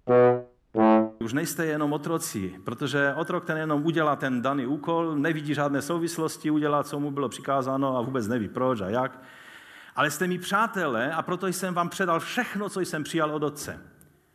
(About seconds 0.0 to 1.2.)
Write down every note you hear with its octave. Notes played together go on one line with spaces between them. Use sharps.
B2
A2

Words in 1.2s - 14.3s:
už nejste jenom otroci, protože otrok ten jenom udělá ten daný úkol, nevidí žádné souvislosti, udělá, co mu bylo přikázáno a vůbec neví proč a jak. Ale jste mi přátelé a proto jsem vám předal všechno, co jsem přijal od Otce.